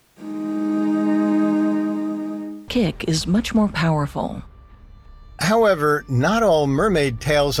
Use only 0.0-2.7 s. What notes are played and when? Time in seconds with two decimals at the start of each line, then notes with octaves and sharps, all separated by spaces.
0.22 G#3 D#4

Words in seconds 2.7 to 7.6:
kick is much more powerful. However, not all mermaid tails